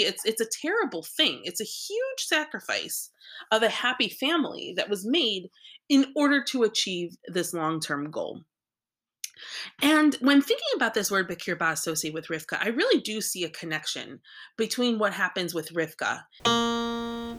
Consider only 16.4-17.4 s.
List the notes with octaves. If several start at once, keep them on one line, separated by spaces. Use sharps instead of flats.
A#3